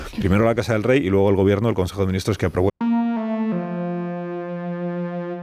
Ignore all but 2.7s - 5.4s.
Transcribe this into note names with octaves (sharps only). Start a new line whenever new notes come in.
A#3
A3
F3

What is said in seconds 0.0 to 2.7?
primero la Casa del Rey y luego el gobierno, el Consejo de Ministros que aprobó